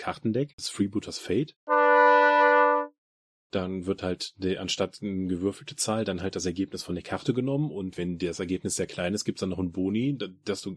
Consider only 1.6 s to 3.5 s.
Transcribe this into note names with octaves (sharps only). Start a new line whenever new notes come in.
D4 B4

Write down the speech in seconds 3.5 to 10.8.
Dann wird halt der, anstatt eine gewürfelte Zahl dann halt das Ergebnis von der Karte genommen und wenn das Ergebnis sehr klein ist, gibt's dann noch ein Boni, das du